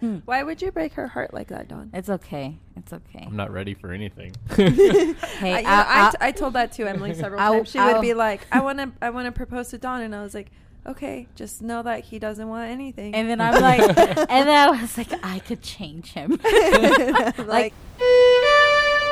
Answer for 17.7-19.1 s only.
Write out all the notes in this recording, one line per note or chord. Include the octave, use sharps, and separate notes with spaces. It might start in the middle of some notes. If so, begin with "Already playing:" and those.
B4
D5